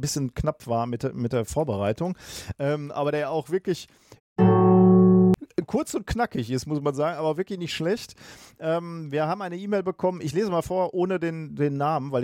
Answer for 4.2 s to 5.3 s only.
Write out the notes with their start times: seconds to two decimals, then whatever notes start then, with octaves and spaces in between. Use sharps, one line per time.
4.38 A2 F#3 A4